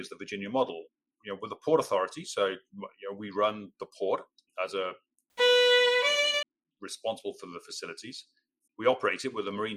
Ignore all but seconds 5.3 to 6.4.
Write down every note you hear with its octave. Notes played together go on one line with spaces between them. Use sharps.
B4
D5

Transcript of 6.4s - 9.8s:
responsible for the facilities. We operate it with a marine